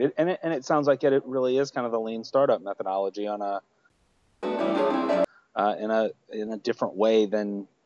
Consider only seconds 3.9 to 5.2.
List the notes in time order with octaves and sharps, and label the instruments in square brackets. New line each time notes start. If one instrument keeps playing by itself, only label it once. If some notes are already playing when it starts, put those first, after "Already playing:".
[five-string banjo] A3 B3 D4 F#4 B4
E3 G3 C#4 E4
D4 F4 G#4 A4 C#5
C4 E4
F#3 C4 C#4 D5 E5